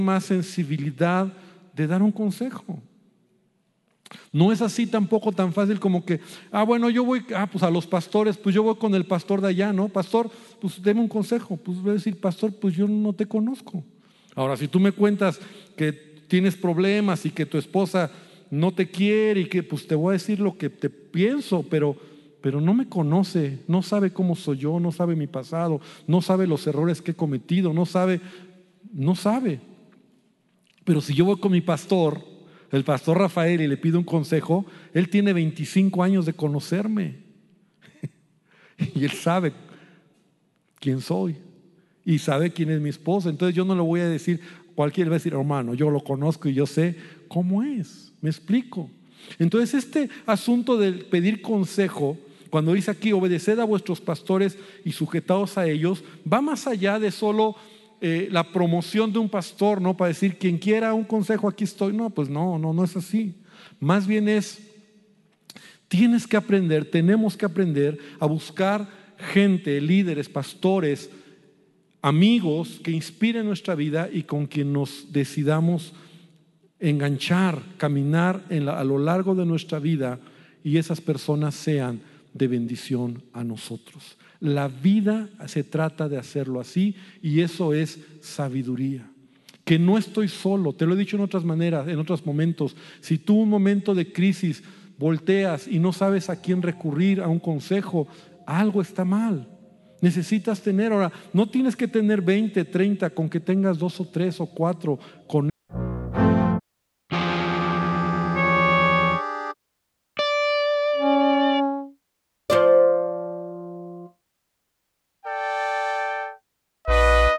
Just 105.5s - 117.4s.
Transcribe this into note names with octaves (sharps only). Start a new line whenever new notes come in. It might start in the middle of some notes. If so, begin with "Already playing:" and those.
B1
A#1 G2 F3 A3 C4
E2 F3 D4 F4 G4 G#4
C#5
D5
C#4
F3 C5 D5
A4 D5 G5
A#1 D4 F#4 B4 D#5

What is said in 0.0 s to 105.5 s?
más sensibilidad de dar un consejo. No es así tampoco tan fácil como que, ah, bueno, yo voy, ah, pues a los pastores, pues yo voy con el pastor de allá, ¿no? Pastor, pues deme un consejo. Pues voy a decir, pastor, pues yo no te conozco. Ahora, si tú me cuentas que tienes problemas y que tu esposa no te quiere y que pues te voy a decir lo que te pienso, pero, pero no me conoce, no sabe cómo soy yo, no sabe mi pasado, no sabe los errores que he cometido, no sabe, no sabe. Pero si yo voy con mi pastor, el pastor Rafael, y le pido un consejo, él tiene 25 años de conocerme. y él sabe quién soy. Y sabe quién es mi esposa. Entonces yo no le voy a decir, cualquiera va a decir, hermano, yo lo conozco y yo sé cómo es. ¿Me explico? Entonces este asunto de pedir consejo, cuando dice aquí, obedeced a vuestros pastores y sujetados a ellos, va más allá de solo eh, la promoción de un pastor, ¿no? Para decir, quien quiera un consejo, aquí estoy. No, pues no, no, no es así. Más bien es, tienes que aprender, tenemos que aprender a buscar gente, líderes, pastores, amigos que inspiren nuestra vida y con quien nos decidamos enganchar, caminar a lo largo de nuestra vida y esas personas sean de bendición a nosotros. La vida se trata de hacerlo así y eso es sabiduría. Que no estoy solo, te lo he dicho en otras maneras, en otros momentos. Si tú un momento de crisis volteas y no sabes a quién recurrir, a un consejo, algo está mal. Necesitas tener, ahora, no tienes que tener 20, 30, con que tengas dos o tres o cuatro, con